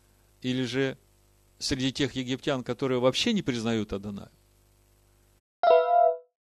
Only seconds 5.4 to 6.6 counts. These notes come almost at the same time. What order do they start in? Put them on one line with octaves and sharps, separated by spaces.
F5 E5 B4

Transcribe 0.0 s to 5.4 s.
Или же среди тех египтян, которые вообще не признают Адоная?